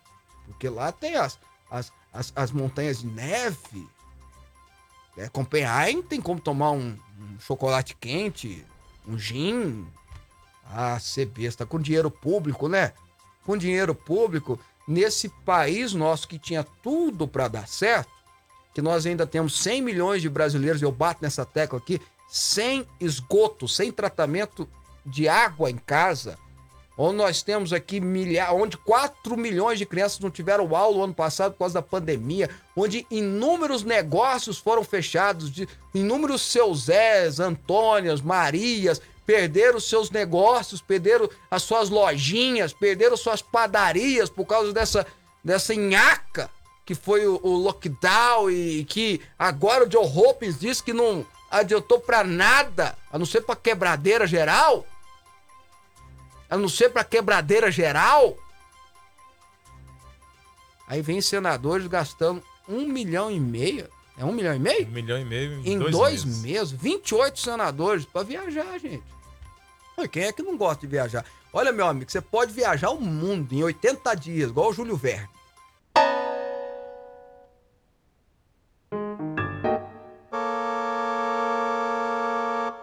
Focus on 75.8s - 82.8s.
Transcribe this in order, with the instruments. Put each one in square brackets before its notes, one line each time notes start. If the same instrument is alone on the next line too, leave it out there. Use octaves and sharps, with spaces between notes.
[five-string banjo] B3 C#4 D#5 A5 A#5
[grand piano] G#3
D#3
G1 D6 G#6 A6 E7
A3 A#3 F#4 D#5 G5
[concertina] A#3 A4 A#4 C#5 D6